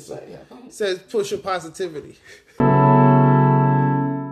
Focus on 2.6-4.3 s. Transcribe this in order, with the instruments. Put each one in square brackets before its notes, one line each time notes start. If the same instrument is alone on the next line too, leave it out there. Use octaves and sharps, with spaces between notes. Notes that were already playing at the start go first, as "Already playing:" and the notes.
Already playing: [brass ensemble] C#3 F#3 C#4 E4 A4 [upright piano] B3